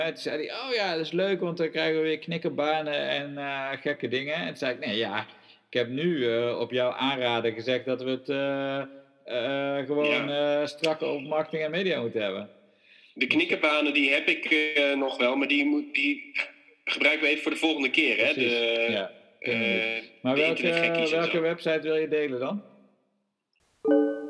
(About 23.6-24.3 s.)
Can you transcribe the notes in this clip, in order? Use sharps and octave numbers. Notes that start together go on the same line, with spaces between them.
D4 A4 C#5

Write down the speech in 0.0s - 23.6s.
Toen zei hij, oh ja, dat is leuk, want dan krijgen we weer knikkerbanen en gekke dingen. En toen zei ik, nee ja, ik heb nu uh, op jouw aanraden gezegd dat we het uh, uh, gewoon ja. strak op marketing en media moeten hebben. De knikkerbanen die heb ik nog wel, maar die, moet, die gebruiken we even voor de volgende keer. Hè? De, ja, maar welke, welke website wil je delen dan?